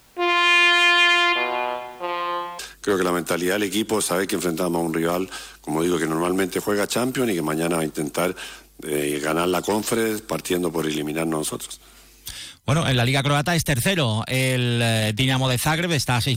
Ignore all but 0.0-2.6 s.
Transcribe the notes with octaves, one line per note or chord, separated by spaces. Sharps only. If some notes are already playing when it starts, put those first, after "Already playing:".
F4
B2
F3